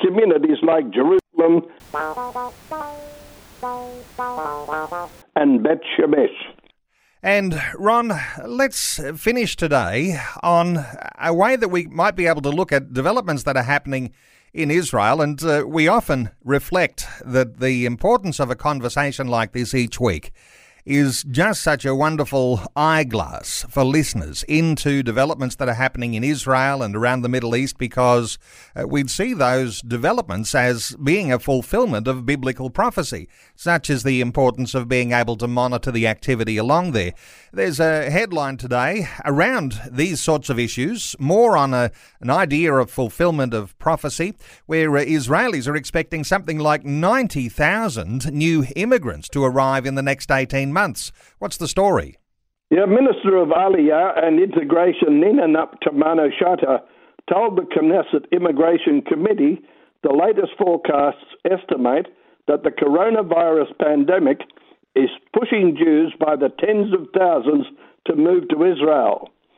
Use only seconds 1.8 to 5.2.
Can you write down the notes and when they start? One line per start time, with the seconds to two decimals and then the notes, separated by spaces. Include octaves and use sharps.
1.94 D3
2.00 D#3
2.17 B3
2.35 B3
2.71 D#4
2.80 D4
3.63 B3
4.19 B3
4.37 D#3
4.45 D3
4.68 D3
4.72 D#3
4.92 F3